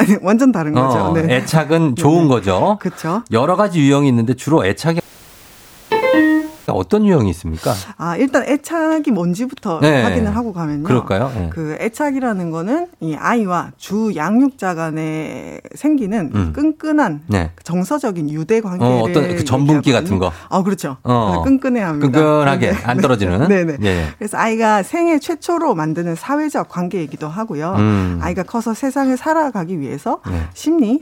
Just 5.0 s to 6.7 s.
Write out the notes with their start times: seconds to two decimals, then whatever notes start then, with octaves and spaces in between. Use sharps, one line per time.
5.92 A4
6.03 C5
6.13 D#4